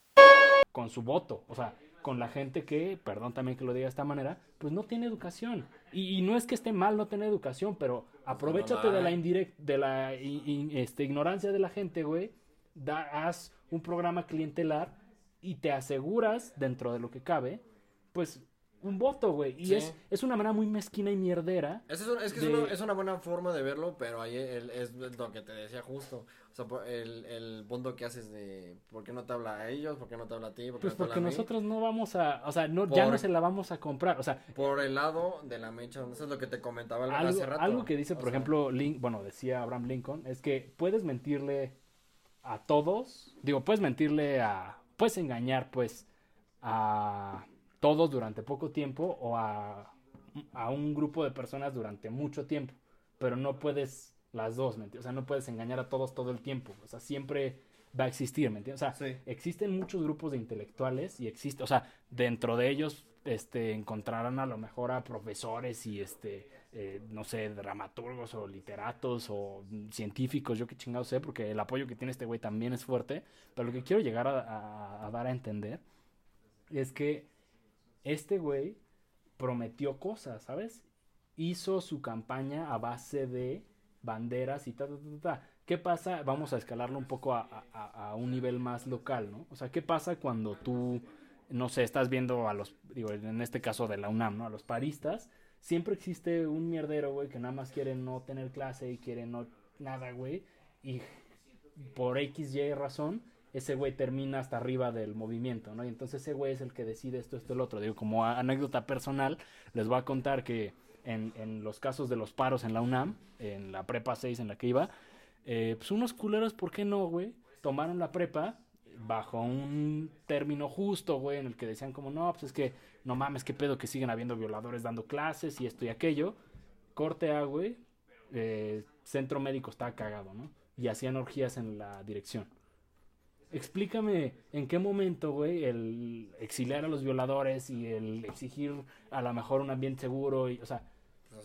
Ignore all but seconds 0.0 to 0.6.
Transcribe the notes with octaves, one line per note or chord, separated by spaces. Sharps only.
C#5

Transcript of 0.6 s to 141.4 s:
con su voto. O sea, con la gente que, perdón también que lo diga de esta manera, pues no tiene educación. Y, y no es que esté mal no tener educación, pero aprovechate de la indirect, de la este, ignorancia de la gente, güey. Da, haz un programa clientelar y te aseguras, dentro de lo que cabe, pues un voto, güey. Y Sí. es, es una manera muy mezquina y mierdera. Es, es, es que es, una, es una buena forma de verlo, pero ahí el- es lo que te decía justo. O sea, el, el punto que haces de por qué no te habla a ellos, por qué no te habla a ti, por qué Pues no te habla porque a mí. nosotros no vamos a, o sea, no, ya no se la vamos a comprar. O sea, Por el lado de la mecha, eso es lo que te comentaba algo, hace rato. algo que dice, O por sea, ejemplo, Lin- bueno, decía Abraham Lincoln, es que puedes mentirle a todos, digo, puedes mentirle a, puedes engañar, pues, a todos durante poco tiempo o a, a un grupo de personas durante mucho tiempo, pero no puedes las dos, ¿me entiendes? O sea, no puedes engañar a todos todo el tiempo, o sea, siempre va a existir, ¿me entiendes? O sea, Sí. existen muchos grupos de intelectuales y existe, o sea, dentro de ellos este encontrarán a lo mejor a profesores y este eh, no sé, dramaturgos o literatos o científicos, yo qué chingado sé, porque el apoyo que tiene este güey también es fuerte, pero lo que quiero llegar a dar a entender es que este güey prometió cosas, ¿sabes? Hizo su campaña a base de banderas y ta, ta, ta, ta. ¿Qué pasa? Vamos a escalarlo un poco a, a- a un nivel más local, ¿no? O sea, ¿qué pasa cuando tú, no sé, estás viendo a los, digo, en este caso de la UNAM, ¿no? A los paristas. Siempre existe un mierdero, güey, que nada más quiere no tener clase y quiere no nada, güey. Y por X, Y razón, ese güey termina hasta arriba del movimiento, ¿no? Y entonces ese güey es el que decide esto, esto, el otro. Digo, como anécdota personal, les voy a contar que en, en los casos de los paros en la UNAM, en la prepa 6 en la que iba, eh, pues unos culeros, ¿por qué no, güey? Tomaron la prepa bajo un término justo, güey, en el que decían como, no, pues es que, no mames, qué pedo que siguen habiendo violadores dando clases y esto y aquello. Corte A, güey, eh, centro médico estaba cagado, ¿no? Y hacían orgías en la dirección. Explícame en qué momento, güey, el exiliar a los violadores y el exigir a lo mejor un ambiente seguro y, o sea, Pues